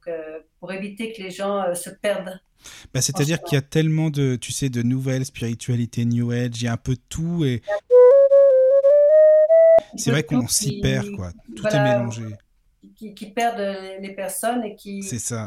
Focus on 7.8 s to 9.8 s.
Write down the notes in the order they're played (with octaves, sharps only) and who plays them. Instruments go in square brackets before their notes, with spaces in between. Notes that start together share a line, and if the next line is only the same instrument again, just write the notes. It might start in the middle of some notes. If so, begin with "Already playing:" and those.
[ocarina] B4
C#5
C#5
C5
C#5
C#5
D5
D#5
E5